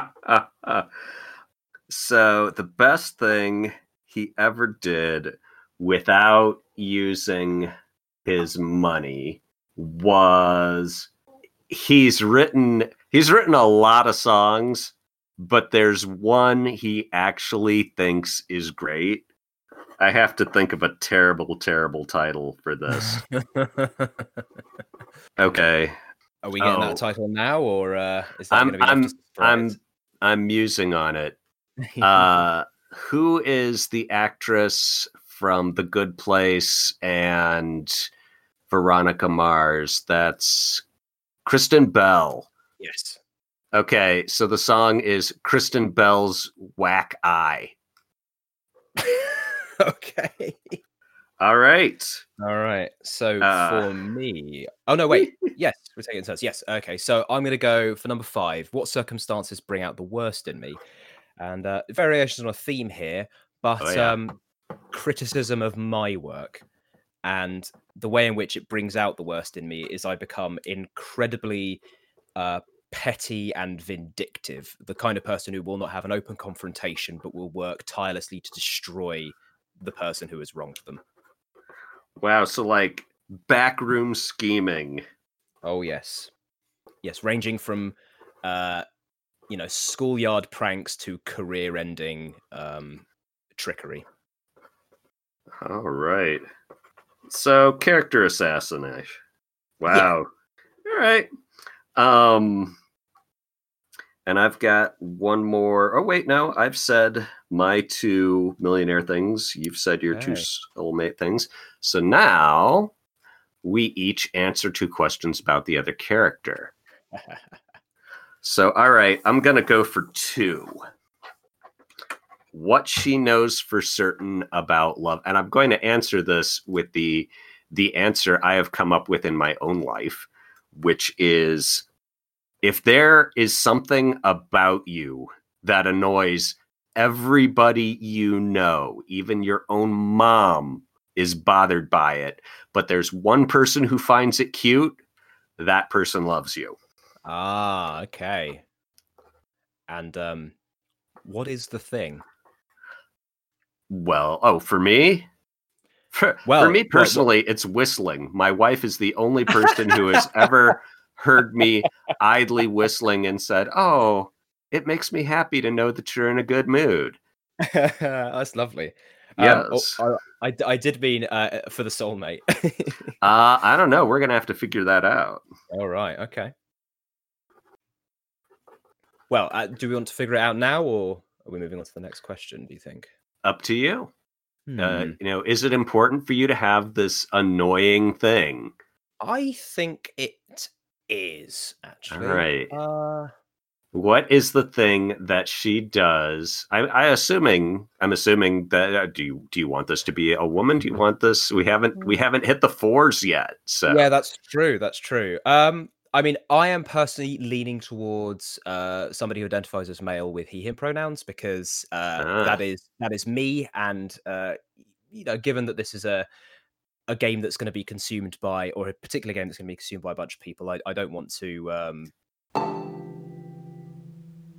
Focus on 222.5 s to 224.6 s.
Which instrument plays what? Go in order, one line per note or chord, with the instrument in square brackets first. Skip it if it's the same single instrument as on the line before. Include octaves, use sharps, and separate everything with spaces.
[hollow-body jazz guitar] C#2 [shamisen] D3 A5 [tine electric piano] E3 F3 [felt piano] G4